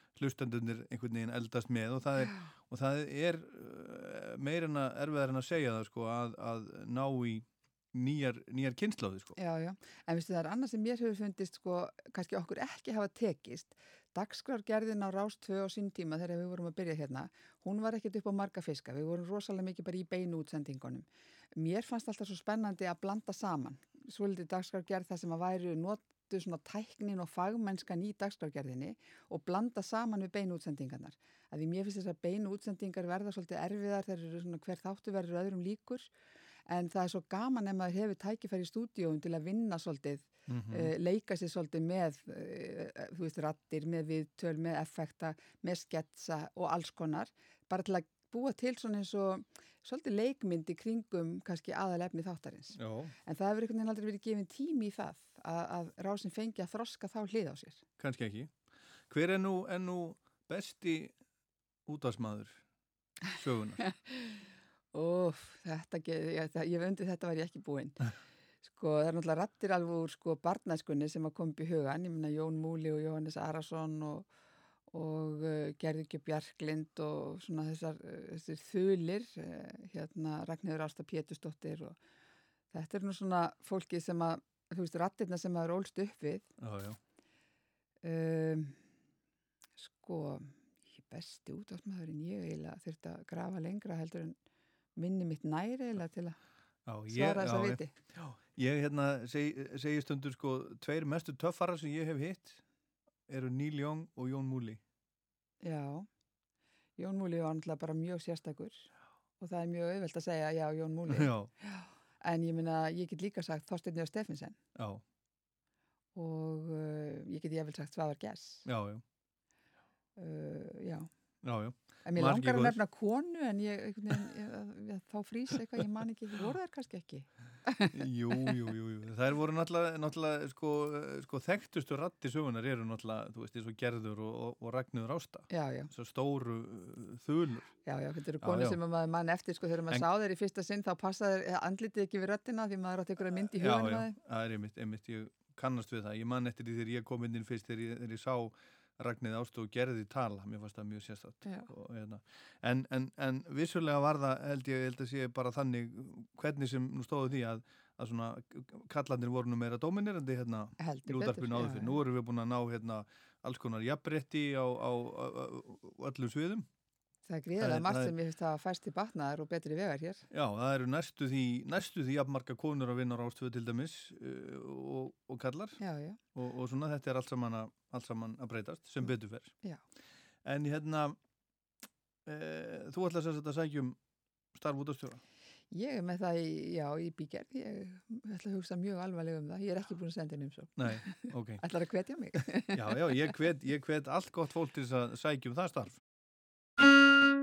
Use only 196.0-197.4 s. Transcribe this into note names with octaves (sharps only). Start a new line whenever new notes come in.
C#4 F6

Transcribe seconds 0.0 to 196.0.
hlustendunir einhvern veginn eldast með og það er, og það er meir en að erfiðar en að segja það sko að, að ná í nýjar, nýjar kynnslóði sko. Já, já. En viðstu það er annað sem mér hefur fundist, sko, kannski okkur ekki hafa tekist. Dagskrárgerðin á Rástfö á sín tíma þegar við vorum að byrja hérna, hún var ekkert upp á marga fiska. Við vorum rosalega mikið bara í beinu útsendingunum. Mér fannst alltaf svo spennandi að blanda saman. Svolítið dagskrárgerð það sem að væru notu svona tæknin og fagmennskan í dagskrárgerðinni og blanda saman við beinu útsendingarnar. Því mér finnst þess að beinu útsendingar verða svolítið erfiðar þegar eru svona hver þáttu verður öðrum líkur en það er svo gaman ef maður hefur tækifæri í stúdíóum til að vinna svolítið, Mhm. uh, leika sér svolítið með, uh, þú veist, rattir, með viðtöl, með effekta, með sketsa og alls konar, bara til að búa til svona eins og svolítið leikmynd í kringum kannski aðalefni þáttarins. Já. En það hefur einhvern veginn aldrei verið gefin tími í það að, að rásin fengi að þroska þá hlið á sér. Kannski ekki. Hver er nú, er nú besti útásmaður sögunar? Óf, þetta, ég, það, ég vöndi þetta var ég ekki búinn. Sko, það er náttúrulega rattir alveg úr sko barnæskunni sem að koma upp í hugan, ég meina Jón Múli og Jóhannes Arason og, og uh, Gerðurki Bjarklind og svona þessar, uh, þessir þulir, uh, hérna Ragnhjóður Ásta Pétusdóttir og þetta er nú svona fólki sem að, þú veist, rattirna sem að er ólst upp við. Já, já. Um, sko, ég besti útásmaðurinn ég eiginlega þurfti að grafa lengra heldur en minni mitt næri eiginlega til að svara þess að já, viti. Já, ég hérna seg, segi stundur sko, tveir mestu töffara sem ég hef hitt eru Neil Young og Jón Múli. Já, Jón Múli var náttúrulega bara mjög sérstakur og það er mjög auðvelt að segja já, Jón Múli. Já. En ég meina, ég get líka sagt Þorsteinn Jörg Steffensen Já, og uh, ég get ég vel sagt Svavar Gess. já, já, Uh, já. Já, já. En mér langar að nefna konu en ég, ég, ég, þá frýs eitthvað, ég man ekki, voru þær kannski ekki? Jú, jú, jú, jú. Það voru náttúrulega, náttúrulega sko, sko þekktustu ratti sögunar eru náttúrulega, þú veist, eins og Gerður og, og, og Ragnhjóður Ásta. Já, já. Svo stóru uh, þulur. Já, já, þetta eru Já, konu já. sem að maður mann eftir sko þegar maður En- sá þeir í fyrsta sinn þá passaði andlitið ekki við röttina því maður átti ykkur að mynd í Já, hugunum já, þeim. það er einmitt, einmitt, ég kannast við það. Ég man eftir því þegar ég kom inn inn fyrst þegar ég, þegar ég sá Ragnhjóð Ásta og gerði tala, mér fannst það mjög. Og, hérna. en, en, en vissulega var það, held ég, held að sé bara þannig, hvernig sem nú stóðu því að, að svona kallandir voru nú meira dominirandi hérna í útarpinu áður fyrir. Nú erum við búin að ná hérna alls konar jafnrétti á, á, á, á, öllum sviðum. Það er er- margt sem ég finnst að fæst til batnaðar og betri vegar hér. Já, það eru næstu því, næstu því jafnmarka konur að vinna á rástöðu til dæmis uh, og, og kallar Já, já. og, og svona þetta er allt saman að, allt saman að breytast sem betur fer. Já. En hérna, uh, þú ætlar sér að sækja um starf út á stjóra. Ég er með það í, já, í bígerð, ég ætla að hugsa mjög alvarlega um það. Ég er ekki búin að senda inn um svo. Nei, ok. Ætlar að hvetja mig? Já, já, ég hvet, ég hvet allt gott fólk til þess að sækja um það starf.